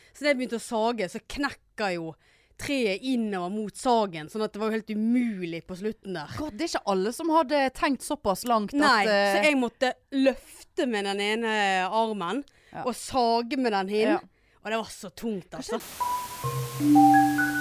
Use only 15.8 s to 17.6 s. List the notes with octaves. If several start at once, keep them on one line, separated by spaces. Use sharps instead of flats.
B5
C3
D4
G5
G#6
F#6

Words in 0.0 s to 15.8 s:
Så da jeg begynte å sage, så knekka jo treet innover mot sagen. Sånn at det var helt umulig på slutten der. God, Det er ikke alle som hadde tenkt såpass langt Nei, at eh, så jeg måtte løfte med den ene armen, og sage med den hin. Og det var så tungt, Kanskje altså.